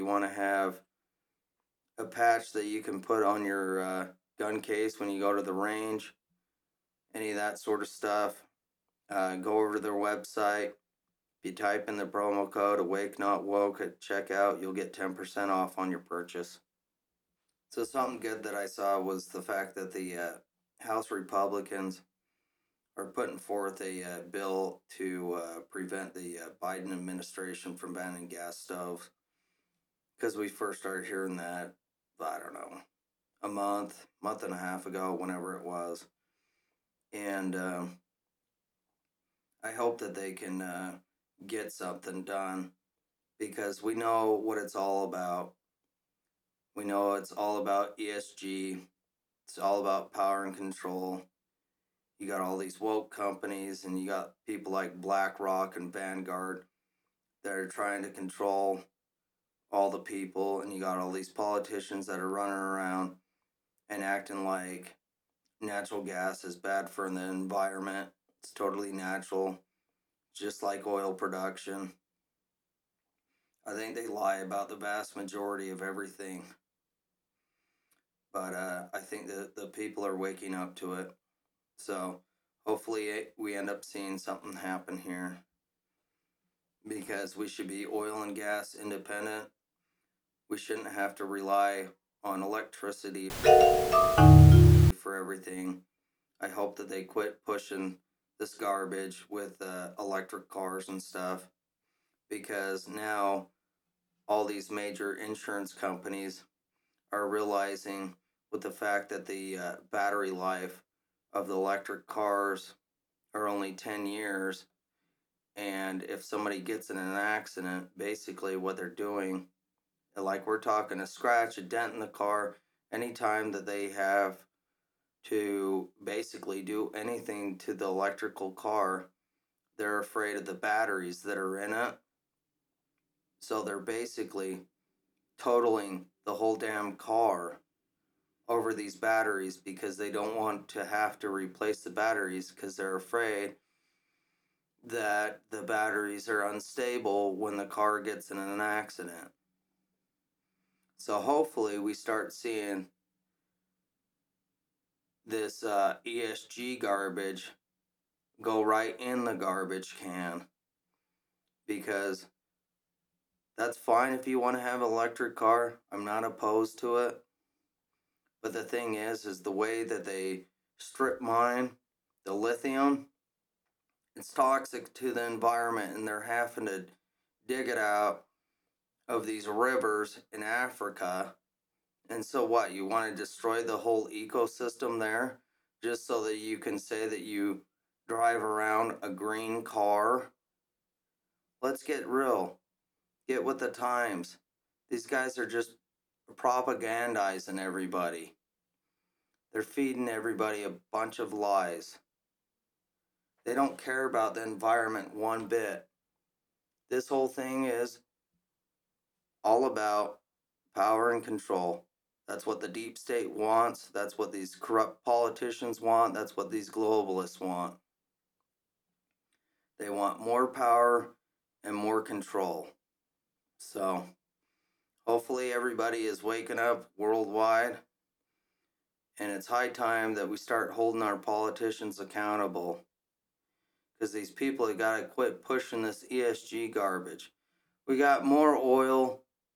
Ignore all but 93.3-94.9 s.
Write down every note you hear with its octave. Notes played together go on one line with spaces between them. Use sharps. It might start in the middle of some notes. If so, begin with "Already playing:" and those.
F#4 A4 A#4 D#5 F5 F#5
F5
E5 D6 D#6
E2 A2 D3 D#4 F#5
F4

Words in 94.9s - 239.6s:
for everything. I hope that they quit pushing this garbage with uh, electric cars and stuff because now all these major insurance companies are realizing with the fact that the uh, battery life of the electric cars are only 10 years and if somebody gets in an accident basically what they're doing like we're talking a scratch a dent in the car anytime that they have to basically do anything to the electrical car they're afraid of the batteries that are in it. So they're basically totaling the whole damn car over these batteries because they don't want to have to replace the batteries because they're afraid that the batteries are unstable when the car gets in an accident. So hopefully we start seeing this uh, ESG garbage go right in the garbage can because that's fine if you want to have an electric car. I'm not opposed to it. But the thing is, is the way that they strip mine the lithium, it's toxic to the environment, and they're having to dig it out of these rivers in Africa. And so, what? You want to destroy the whole ecosystem there just so that you can say that you drive around a green car? Let's get real. Get with the times. These guys are just propagandizing everybody. They're feeding everybody a bunch of lies. They don't care about the environment one bit. This whole thing is all about power and control. That's what the deep state wants. That's what these corrupt politicians want. That's what these globalists want. They want more power and more control. So, hopefully, everybody is waking up worldwide. And it's high time that we start holding our politicians accountable. Because these people have got to quit pushing this ESG garbage. We got more oil